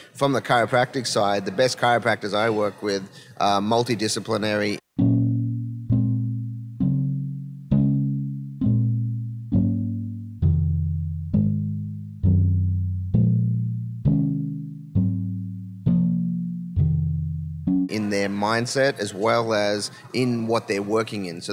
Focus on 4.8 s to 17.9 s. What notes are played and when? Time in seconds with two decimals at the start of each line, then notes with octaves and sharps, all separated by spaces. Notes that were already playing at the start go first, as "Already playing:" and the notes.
4.99 A#2 F#3 A#3 C#4
5.90 A#2 G#3 C4
6.80 C#3 F#3 C4
7.71 C#3 G#3 C#4
8.61 A#2 G#3 C4
9.52 G#2 F#3 A#3 C#4
10.42 F2 C3 D#3
11.33 G#2 D#3 G#3
12.23 F#2 D#3 F#3 C4
13.14 A#2 F3 G#3
14.05 C3 D#3 G#3 C#4
14.95 G#2 F#3 C4
15.86 C3 F3 A#3
16.76 F2 C3 D#3
17.67 F#3 C#4